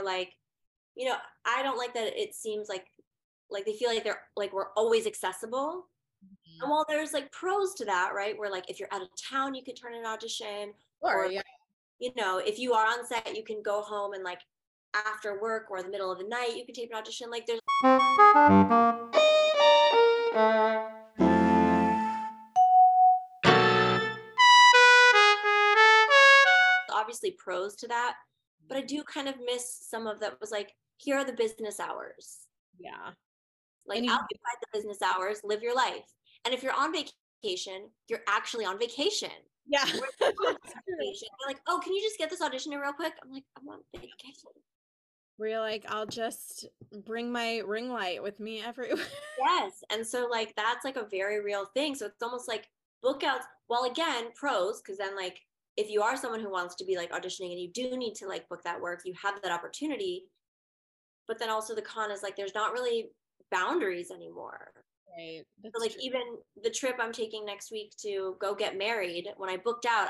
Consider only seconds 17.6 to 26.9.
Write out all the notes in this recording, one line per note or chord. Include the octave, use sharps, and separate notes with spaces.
C#6
C4
C#6
G#4
D4
G2
A#3
D#5
D5 A#5
A#4
A3
F2 F#3 A3 E4 A5
F#5
B2 F#3 G3 A#3 F#4 A4 A6
B5
B4
G#4
G#4
A4
C#5
F#5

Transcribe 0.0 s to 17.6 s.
like you know i don't like that it seems like like they feel like they're like we're always accessible mm-hmm. and while there's like pros to that right where like if you're out of town you can turn an audition or, or yeah. you know if you are on set you can go home and like after work or the middle of the night you can tape an audition like there's